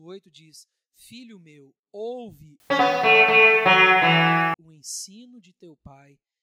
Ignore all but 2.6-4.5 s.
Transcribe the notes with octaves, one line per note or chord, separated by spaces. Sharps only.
C#4
B3
A3
A3
F#3
E3